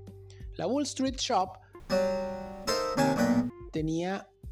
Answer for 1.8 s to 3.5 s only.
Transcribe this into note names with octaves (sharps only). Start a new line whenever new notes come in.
F#3 G3
D#4 A4 A#4 C5 E5 F5
D#2 C3 C#4 G#5 A5
B1 A#2 B4 G5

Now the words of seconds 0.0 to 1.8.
La Wall Street Shop